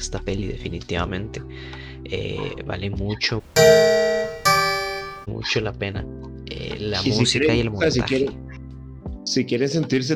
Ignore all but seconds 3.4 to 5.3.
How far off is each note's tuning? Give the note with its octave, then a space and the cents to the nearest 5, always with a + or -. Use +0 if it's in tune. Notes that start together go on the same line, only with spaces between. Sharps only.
A3 -40 A#4 +0 G5 +0
G4 +0 D5 -30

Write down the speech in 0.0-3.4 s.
esta peli definitivamente. Eh, vale mucho,